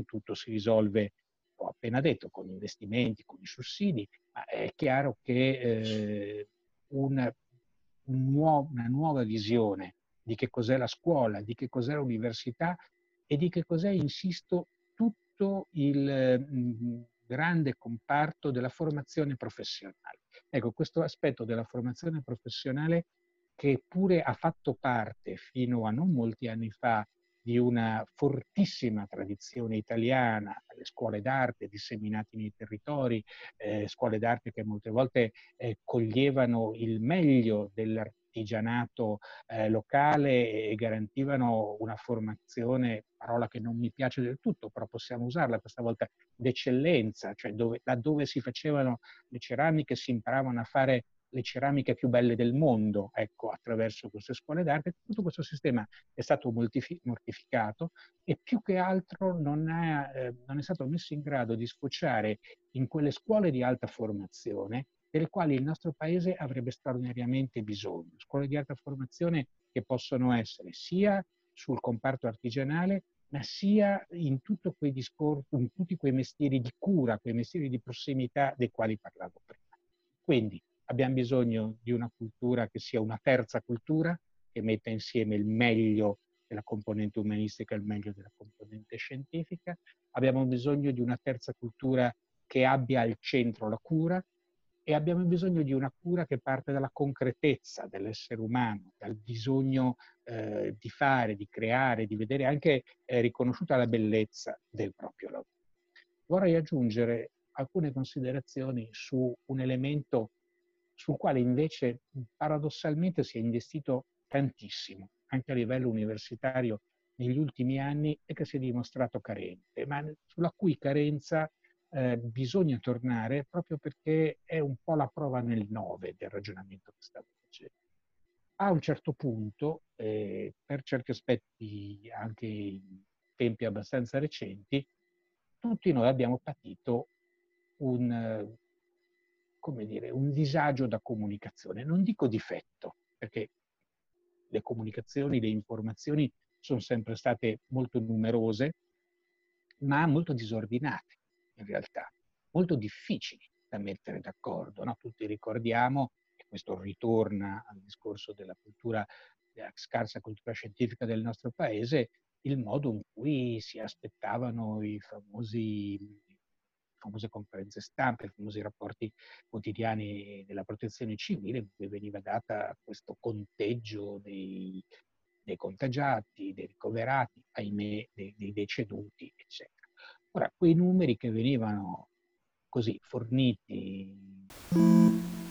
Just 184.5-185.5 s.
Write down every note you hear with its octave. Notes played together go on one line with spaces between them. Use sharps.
F3 A3 E4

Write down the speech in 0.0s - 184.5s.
tutto si risolve, ho appena detto, con investimenti, con i sussidi, ma è chiaro che eh, una, un nuovo, una nuova visione di che cos'è la scuola, di che cos'è l'università e di che cos'è, insisto, tutto il mh, grande comparto della formazione professionale. Ecco, questo aspetto della formazione professionale che pure ha fatto parte fino a non molti anni fa di una fortissima tradizione italiana, le scuole d'arte disseminate nei territori, eh, scuole d'arte che molte volte eh, coglievano il meglio dell'artigianato eh, locale e garantivano una formazione, parola che non mi piace del tutto, però possiamo usarla questa volta, d'eccellenza, cioè dove, laddove si facevano le ceramiche si imparavano a fare le ceramiche più belle del mondo, ecco, attraverso queste scuole d'arte. Tutto questo sistema è stato mortificato e più che altro non è, eh, non è stato messo in grado di sfociare in quelle scuole di alta formazione delle quali il nostro paese avrebbe straordinariamente bisogno. Scuole di alta formazione che possono essere sia sul comparto artigianale, ma sia in, discorsi, in tutti quei mestieri di cura, quei mestieri di prossimità dei quali parlavo prima. Quindi Abbiamo bisogno di una cultura che sia una terza cultura, che metta insieme il meglio della componente umanistica e il meglio della componente scientifica. Abbiamo bisogno di una terza cultura che abbia al centro la cura e abbiamo bisogno di una cura che parte dalla concretezza dell'essere umano, dal bisogno eh, di fare, di creare, di vedere anche eh, riconosciuta la bellezza del proprio lavoro. Vorrei aggiungere alcune considerazioni su un elemento sul quale invece paradossalmente si è investito tantissimo, anche a livello universitario negli ultimi anni e che si è dimostrato carente, ma sulla cui carenza eh, bisogna tornare proprio perché è un po' la prova nel nove del ragionamento che stavo facendo. A un certo punto, eh, per certi aspetti anche in tempi abbastanza recenti, tutti noi abbiamo patito un dire, un disagio da comunicazione. Non dico difetto, perché le comunicazioni, le informazioni sono sempre state molto numerose, ma molto disordinate in realtà, molto difficili da mettere d'accordo. No? Tutti ricordiamo, e questo ritorna al discorso della cultura, della scarsa cultura scientifica del nostro paese, il modo in cui si aspettavano i famosi famose conferenze stampe, i famosi rapporti quotidiani della protezione civile, cui veniva data questo conteggio dei, dei contagiati, dei ricoverati, ahimè, dei, dei deceduti, eccetera. Ora, quei numeri che venivano così forniti